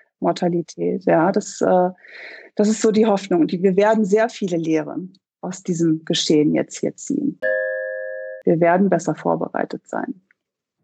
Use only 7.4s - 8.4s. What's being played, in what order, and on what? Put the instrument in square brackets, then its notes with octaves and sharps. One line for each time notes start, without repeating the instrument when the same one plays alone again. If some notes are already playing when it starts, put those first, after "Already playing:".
[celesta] C5 D#5 G#6 A6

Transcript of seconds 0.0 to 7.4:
Mortalität, ja, das, äh, das ist so die Hoffnung. Die, wir werden sehr viele Lehren aus diesem Geschehen jetzt hier ziehen.